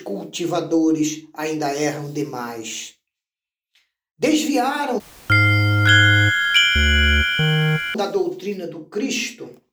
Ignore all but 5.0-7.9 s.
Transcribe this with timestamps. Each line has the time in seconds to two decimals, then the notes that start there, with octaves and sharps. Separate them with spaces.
5.30 G#2 F6 C7
5.86 F#6 G#6 G7
6.54 D7 F#7 G7
6.75 D2
7.39 D#3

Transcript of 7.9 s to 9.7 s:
da doutrina do Cristo,